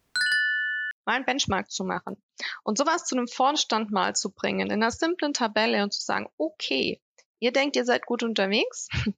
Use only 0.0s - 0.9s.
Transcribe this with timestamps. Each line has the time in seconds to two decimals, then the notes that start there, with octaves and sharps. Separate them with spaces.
0.16 F#6
0.21 A6
0.26 F#7
0.32 A6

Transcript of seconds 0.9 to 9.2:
Mal einen Benchmark zu machen. Und sowas zu einem Vorstand mal zu bringen, in einer simplen Tabelle und zu sagen, okay, ihr denkt, ihr seid gut unterwegs.